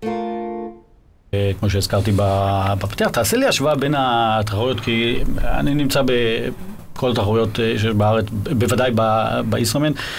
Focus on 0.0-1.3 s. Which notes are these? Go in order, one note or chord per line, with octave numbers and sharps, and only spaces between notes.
A3 D4 F4 A#4